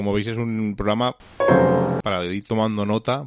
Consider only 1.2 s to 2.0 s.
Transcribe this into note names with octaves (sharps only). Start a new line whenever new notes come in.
C#5
F1 F2 C#3 F#3 C5